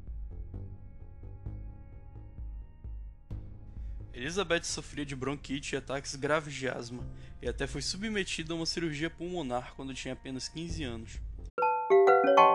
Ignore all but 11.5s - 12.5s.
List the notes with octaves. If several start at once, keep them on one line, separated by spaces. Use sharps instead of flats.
B4 A5
G4 F5
B4 C5 F5 F#5
C#4 C#5
D#5 F#5 G5 A5 C6 C#6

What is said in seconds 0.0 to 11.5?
Elizabeth sofria de bronquite e ataques graves de asma, e até foi submetida a uma cirurgia pulmonar quando tinha apenas 15 anos.